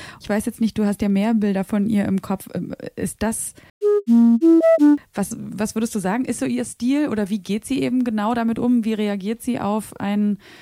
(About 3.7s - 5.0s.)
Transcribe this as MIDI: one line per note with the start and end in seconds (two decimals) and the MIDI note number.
3.82 3.98 68
4.07 4.35 58
4.41 4.62 64
4.62 4.75 76
4.79 4.93 62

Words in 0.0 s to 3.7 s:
Ich weiß jetzt nicht, du hast ja mehr Bilder von ihr im Kopf. Ähm, ist das,